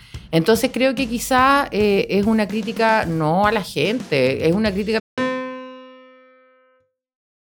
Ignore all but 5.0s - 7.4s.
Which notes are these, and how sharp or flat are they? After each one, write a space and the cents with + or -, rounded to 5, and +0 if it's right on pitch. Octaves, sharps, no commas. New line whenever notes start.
C4 -30